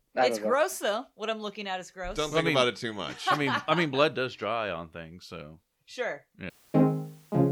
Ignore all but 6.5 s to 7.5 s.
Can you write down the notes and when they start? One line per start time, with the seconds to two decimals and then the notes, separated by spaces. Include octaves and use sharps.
6.74 D#3 G#3 C4
7.32 C#3 F3 G#3